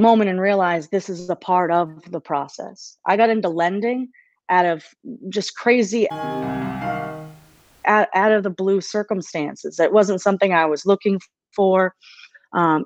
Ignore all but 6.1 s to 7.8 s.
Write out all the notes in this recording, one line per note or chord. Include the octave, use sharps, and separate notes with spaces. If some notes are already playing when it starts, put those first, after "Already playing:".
Already playing: D#3 G#5
C3
C2
C2
D#3 F5